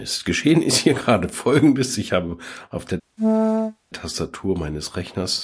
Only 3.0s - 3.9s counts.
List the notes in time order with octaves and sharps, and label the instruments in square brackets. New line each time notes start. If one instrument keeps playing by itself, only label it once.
[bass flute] A3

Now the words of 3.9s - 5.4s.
Tastatur meines Rechners